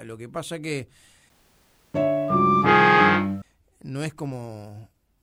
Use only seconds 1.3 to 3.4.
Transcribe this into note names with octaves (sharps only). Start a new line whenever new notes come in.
D3 C#5 E5
C#2 G2 F#3 D6
C2 D#3 F3 G#4
G2 E6